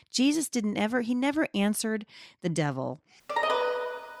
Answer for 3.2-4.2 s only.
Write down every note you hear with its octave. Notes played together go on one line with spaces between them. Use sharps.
D5
A#5
D#5
B4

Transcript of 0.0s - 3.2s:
Jesus didn't ever, he never answered the devil